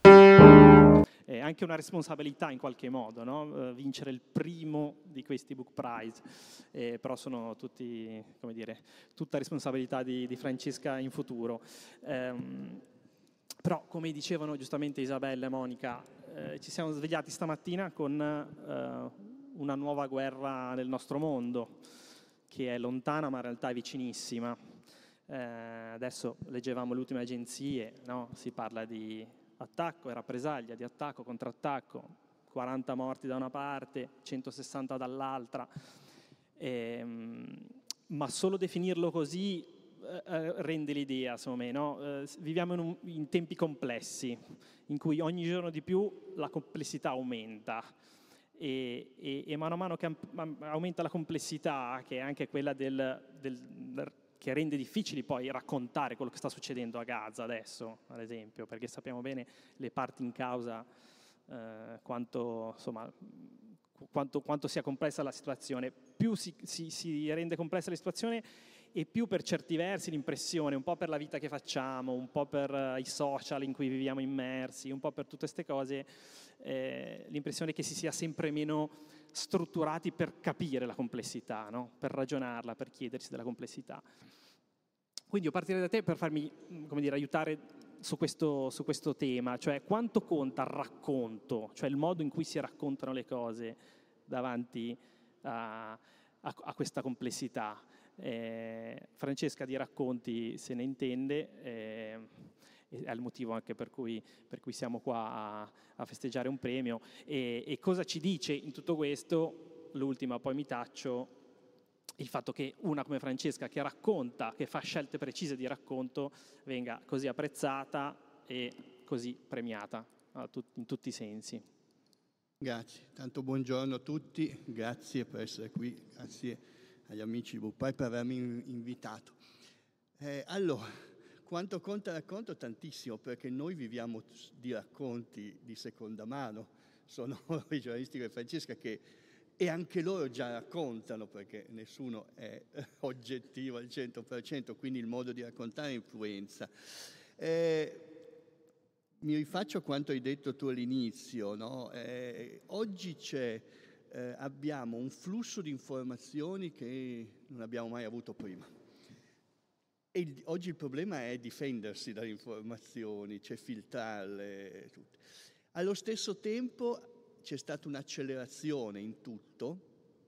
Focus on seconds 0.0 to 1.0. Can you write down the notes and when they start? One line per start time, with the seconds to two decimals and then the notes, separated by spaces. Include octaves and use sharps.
0.05 G3
0.38 D#2 G#3 D4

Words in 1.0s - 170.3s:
è anche una responsabilità in qualche modo, no? Eh, vincere il primo di questi book prize, eh, però sono tutti, come dire, tutta responsabilità di, di Francesca in futuro. Um, però, come dicevano giustamente Isabella e Monica, eh, ci siamo svegliati stamattina con eh, una nuova guerra nel nostro mondo, che è lontana ma in realtà è vicinissima eh, adesso leggevamo le ultime agenzie, no? si parla di attacco e rappresaglia, di attacco, contrattacco, 40 morti da una parte, 160 dall'altra, eh, ma solo definirlo così eh, eh, rende l'idea, secondo me. No? Eh, viviamo in, un, in, tempi complessi, in cui ogni giorno di più la complessità aumenta. E, e, e mano a mano che aumenta la complessità, che è anche quella del, del che rende difficili poi raccontare quello che sta succedendo a Gaza adesso, ad esempio, perché sappiamo bene le parti in causa, eh, quanto, insomma, quanto, quanto, sia complessa la situazione. Più si, si, si rende complessa la situazione e più per certi versi l'impressione, un po' per la vita che facciamo, un po' per uh, i social in cui viviamo immersi, un po' per tutte queste cose, eh, l'impressione che si sia sempre meno strutturati per capire la complessità, no? per ragionarla, per chiedersi della complessità. Quindi io partirei da te per farmi come dire, aiutare su questo, su questo tema, cioè quanto conta il racconto, cioè il modo in cui si raccontano le cose davanti a, a, a questa complessità. Eh, Francesca di racconti se ne intende, eh, è il motivo anche per cui, per cui siamo qua a, a, festeggiare un premio. E, e cosa ci dice in tutto questo? L'ultima, poi mi taccio, il fatto che una come Francesca che racconta, che fa scelte precise di racconto, venga così apprezzata e così premiata in tutti i sensi. Grazie, tanto buongiorno a tutti, grazie per essere qui, grazie agli amici di Bupai per avermi invitato. Eh, allora, quanto conta racconto? Tantissimo, perché noi viviamo di racconti di seconda mano, sono i giornalisti come Francesca che e anche loro già raccontano perché nessuno è oggettivo al 100%, quindi il modo di raccontare influenza. Eh, mi rifaccio a quanto hai detto tu all'inizio, no? eh, oggi c'è eh, abbiamo un flusso di informazioni che non abbiamo mai avuto prima. E oggi il problema è difendersi dalle informazioni, cioè filtrarle. Tutte. Allo stesso tempo c'è stata un'accelerazione in tutto